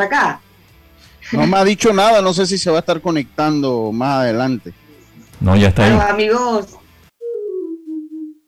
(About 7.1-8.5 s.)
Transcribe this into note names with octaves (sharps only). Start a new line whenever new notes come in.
A#4
G#4
F#4
E4
D#4
D#4